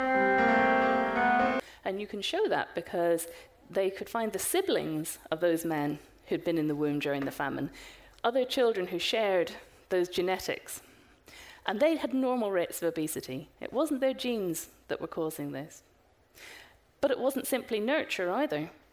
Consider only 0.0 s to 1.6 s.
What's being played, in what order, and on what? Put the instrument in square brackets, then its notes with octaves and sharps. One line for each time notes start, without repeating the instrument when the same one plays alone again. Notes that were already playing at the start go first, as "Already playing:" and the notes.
Already playing: [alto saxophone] C4
[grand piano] G3
A#3
A3
A#3
[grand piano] A3 [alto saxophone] B3
[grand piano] C4